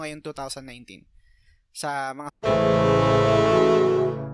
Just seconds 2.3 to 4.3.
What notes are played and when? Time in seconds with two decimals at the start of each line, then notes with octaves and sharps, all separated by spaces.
2.44 A1 C#3 E3 G#3 A3 C5
3.50 F#4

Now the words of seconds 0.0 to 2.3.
ngayon 2019 sa mga